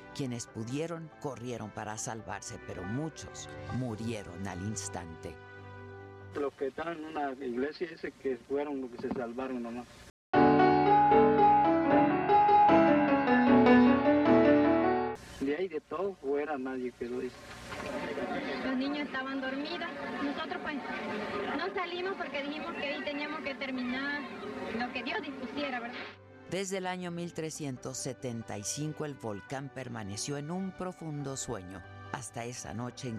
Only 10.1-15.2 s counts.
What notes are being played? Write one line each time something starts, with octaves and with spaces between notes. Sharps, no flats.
E2 D3 G#3 F#4
F#4
G#4
E2 D3 G#3 A4
G#4
E4
C#4
C#2 C#3 E3 G#3 D4
F#4
G#4
G#4
C#2 C#3 E3 G#3 E4
D4
C#4
B3
E2 B2 A3 C#4
B3
C#4
D4
E2 B2 A3 E4
D4
E4
F#4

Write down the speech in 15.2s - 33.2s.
De ahí de todo fuera nadie quedó. Dice. Los niños estaban dormidos. Nosotros pues no salimos porque dijimos que ahí teníamos que terminar lo que Dios dispusiera, ¿verdad? Desde el año 1375 el volcán permaneció en un profundo sueño hasta esa noche en